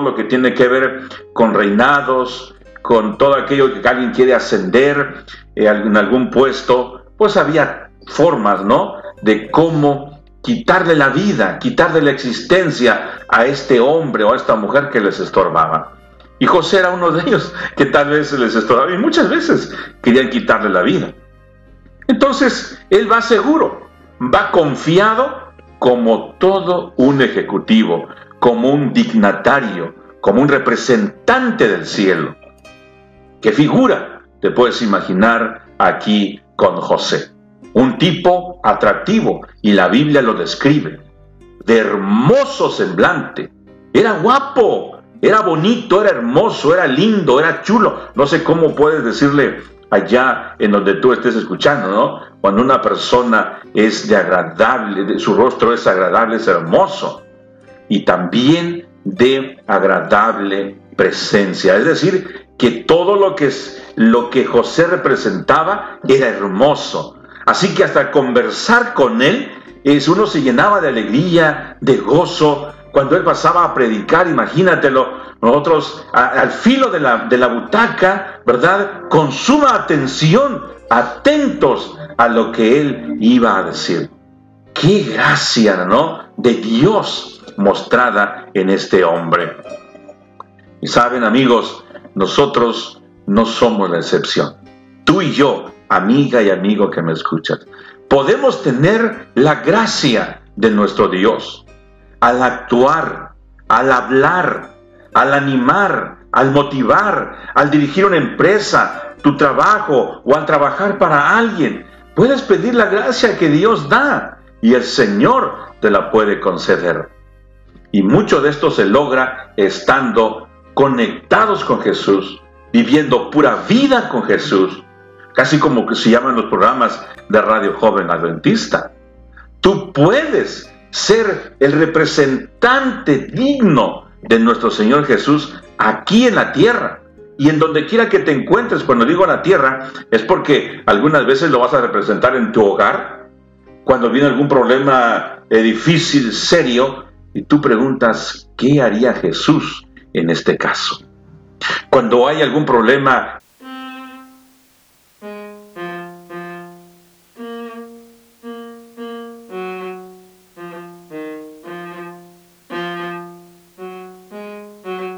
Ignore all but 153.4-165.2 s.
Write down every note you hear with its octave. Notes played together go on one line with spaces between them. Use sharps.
C4
G#3
F3
F3
A#3
A#3
A#3
F#3
F3
D#3
F3
F3
F#3
G#3
F#3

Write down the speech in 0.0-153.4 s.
lo que tiene que ver con reinados, con todo aquello que alguien quiere ascender eh, en algún puesto, pues había formas, ¿no? De cómo quitarle la vida, quitarle la existencia a este hombre o a esta mujer que les estorbaba. Y José era uno de ellos que tal vez les estorbaba y muchas veces querían quitarle la vida. Entonces, él va seguro, va confiado como todo un ejecutivo, como un dignatario, como un representante del cielo. ¿Qué figura te puedes imaginar aquí con José? Un tipo atractivo, y la Biblia lo describe, de hermoso semblante. Era guapo, era bonito, era hermoso, era lindo, era chulo. No sé cómo puedes decirle allá en donde tú estés escuchando, ¿no? Cuando una persona es de agradable, su rostro es agradable, es hermoso, y también de agradable presencia. Es decir, que todo lo que, lo que José representaba era hermoso. Así que hasta conversar con él es, uno se llenaba de alegría, de gozo, cuando él pasaba a predicar, imagínatelo, nosotros al filo de la, de la butaca, ¿verdad? Con suma atención, atentos a lo que él iba a decir. Qué gracia, ¿no? De Dios mostrada en este hombre. Y saben, amigos, nosotros no somos la excepción. Tú y yo, amiga y amigo que me escuchas, podemos tener la gracia de nuestro Dios al actuar, al hablar, al animar, al motivar, al dirigir una empresa, tu trabajo o al trabajar para alguien. Puedes pedir la gracia que Dios da y el Señor te la puede conceder. Y mucho de esto se logra estando conectados con Jesús, viviendo pura vida con Jesús, casi como que se llaman los programas de Radio Joven Adventista. Tú puedes ser el representante digno de nuestro Señor Jesús aquí en la tierra. Y en donde quiera que te encuentres, cuando digo la tierra, es porque algunas veces lo vas a representar en tu hogar, cuando viene algún problema difícil, serio, y tú preguntas, ¿qué haría Jesús en este caso? Cuando hay algún problema